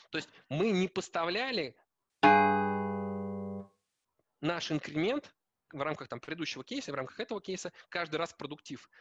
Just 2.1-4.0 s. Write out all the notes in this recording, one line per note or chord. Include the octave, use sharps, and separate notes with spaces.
G2 G#4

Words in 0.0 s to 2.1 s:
То есть мы не поставляли